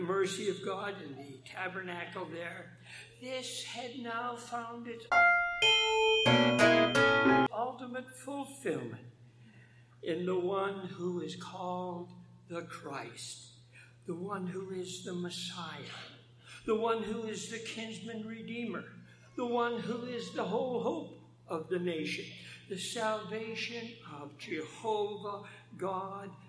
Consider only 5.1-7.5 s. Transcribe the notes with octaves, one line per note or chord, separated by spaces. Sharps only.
F5
A4 D#7 G7
B2 A#3 C#4 D4
G#3 A#3 E4
A2 C#4 F6
C3 G#5